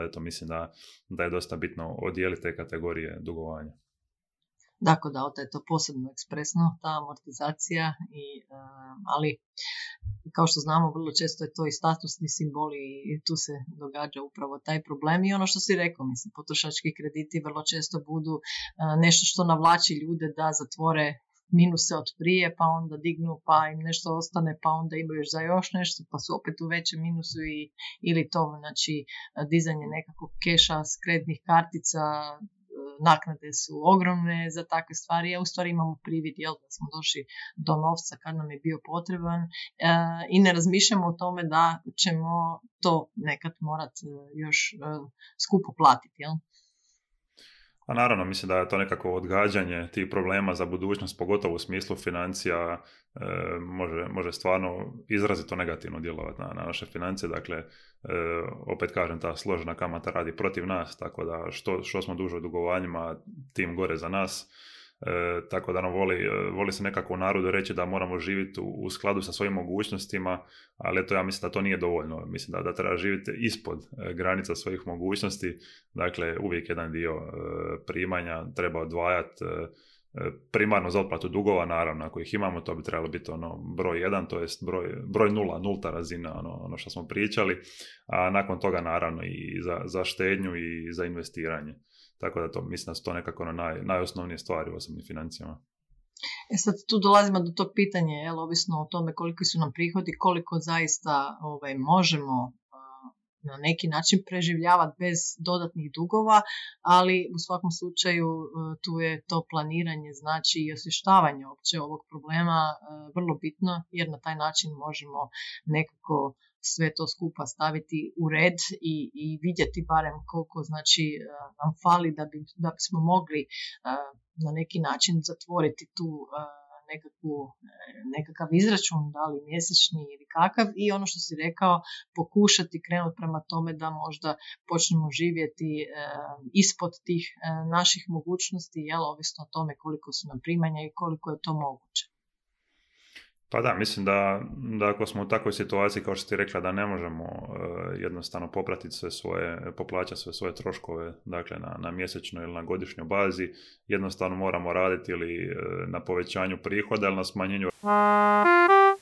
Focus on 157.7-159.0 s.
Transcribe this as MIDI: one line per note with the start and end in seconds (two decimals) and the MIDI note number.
157.86 158.44 56
158.44 158.68 65
158.69 158.90 67